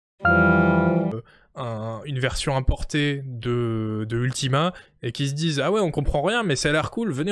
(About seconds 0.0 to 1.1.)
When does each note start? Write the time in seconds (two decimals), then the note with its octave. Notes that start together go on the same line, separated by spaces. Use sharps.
0.24 F2 E3 F3 G3 F5 F6